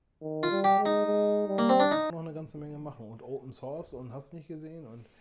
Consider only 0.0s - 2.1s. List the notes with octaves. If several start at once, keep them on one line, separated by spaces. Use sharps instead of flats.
D#3
F4
G3
G4
G#3
D#4
G#3
G3
A#3
C4
D4
D#4